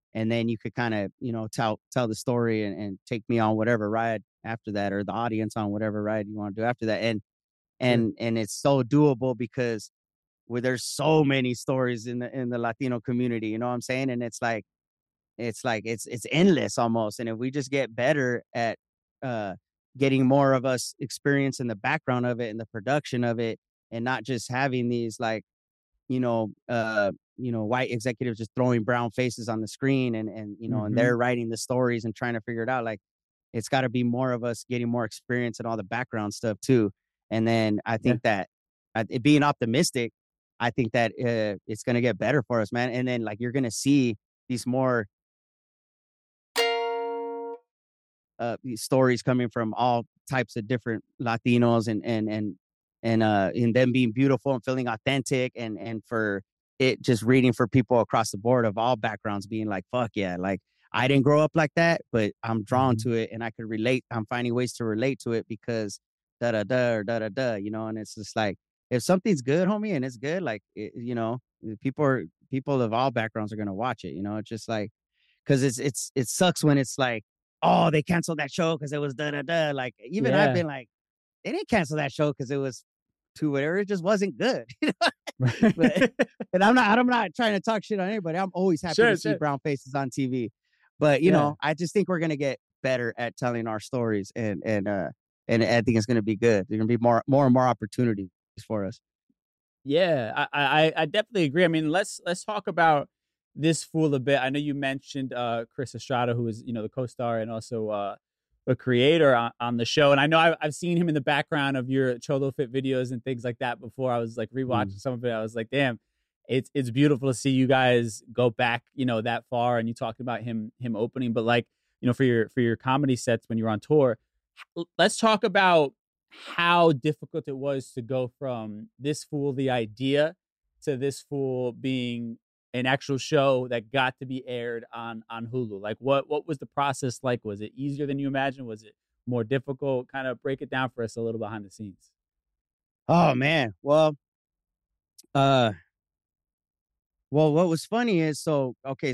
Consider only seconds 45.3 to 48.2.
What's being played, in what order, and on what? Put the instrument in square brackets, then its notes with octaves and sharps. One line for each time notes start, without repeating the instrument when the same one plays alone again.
[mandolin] C#4 A#4 F5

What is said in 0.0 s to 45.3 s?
And then you could kind of, you know, tell tell the story and, and take me on whatever ride after that, or the audience on whatever ride you want to do after that. And and and it's so doable because where there's so many stories in the in the Latino community, you know what I'm saying? And it's like it's like it's it's endless almost. And if we just get better at uh getting more of us experience in the background of it and the production of it and not just having these like you know uh you know white executives just throwing brown faces on the screen and and you know Mhm. and they're writing the stories and trying to figure it out like it's got to be more of us getting more experience and all the background stuff too. And then i think that uh, it being optimistic i think that uh, it's going to get better for us man. And then like you're going to see these more